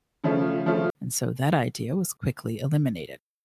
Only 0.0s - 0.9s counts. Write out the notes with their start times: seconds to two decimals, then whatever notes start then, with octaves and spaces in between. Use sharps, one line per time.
0.24 C#3 F3 A3 C#4 F4
0.66 C#3 F3 A3 C#4 F4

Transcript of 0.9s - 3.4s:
and so that idea was quickly eliminated.